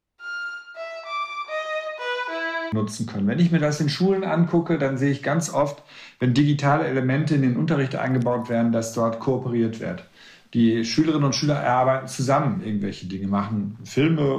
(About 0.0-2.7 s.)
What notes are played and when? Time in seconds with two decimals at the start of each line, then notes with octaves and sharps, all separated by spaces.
0.20 F6
0.76 E5
1.05 D6
1.48 D#5
1.98 B4
2.29 E4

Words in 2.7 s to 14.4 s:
nutzen können. Wenn ich mir das in Schulen angucke, dann sehe ich ganz oft, wenn digitale Elemente in den Unterricht eingebaut werden, dass dort kooperiert wird. Die Schülerinnen und Schüler erarbeiten zusammen irgendwelche Dinge, machen Filme